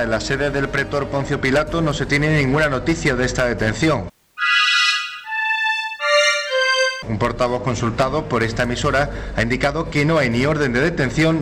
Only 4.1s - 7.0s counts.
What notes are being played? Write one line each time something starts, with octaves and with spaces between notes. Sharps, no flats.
D#6 F6 F#6 G#6 B6 E7
A5
D5 F6 A#6 C7
C5 G6